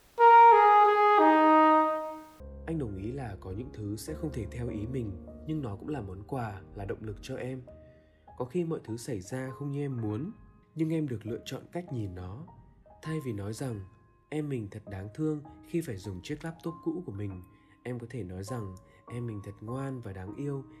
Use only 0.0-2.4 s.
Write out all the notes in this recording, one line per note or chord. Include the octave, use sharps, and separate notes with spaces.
A#4
G#4
G#4
D#4